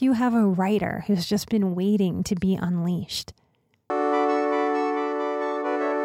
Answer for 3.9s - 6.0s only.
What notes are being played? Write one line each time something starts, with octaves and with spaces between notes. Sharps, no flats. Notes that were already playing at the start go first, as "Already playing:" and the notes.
Already playing: D4 F#4 A4
B5 D6
C#6 E6
B5 D6
C#6 E6
B5 D6
B5 D6
A5 C#6
D4 F#4 A4 B4 D5
C#5 E5